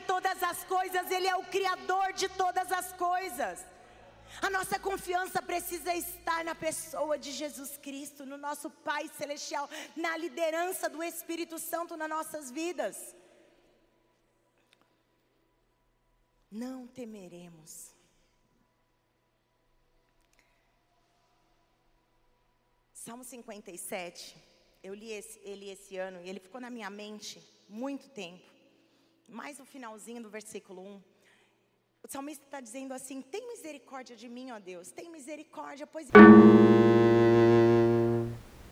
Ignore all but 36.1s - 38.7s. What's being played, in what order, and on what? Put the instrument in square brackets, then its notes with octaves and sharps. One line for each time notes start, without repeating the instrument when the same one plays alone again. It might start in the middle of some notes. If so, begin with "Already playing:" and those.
[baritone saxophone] A#2 [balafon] G#3 A3 [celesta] E4 G#4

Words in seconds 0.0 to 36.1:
todas as coisas, ele é o criador de todas as coisas. A nossa confiança precisa estar na pessoa de Jesus Cristo, no nosso Pai Celestial, na liderança do Espírito Santo nas nossas vidas. Não temeremos. Salmo 57, eu li esse, ele esse ano e ele ficou na minha mente muito tempo. Mais o finalzinho do versículo 1. Salmista está dizendo assim: tem misericórdia de mim, ó Deus, tem misericórdia, pois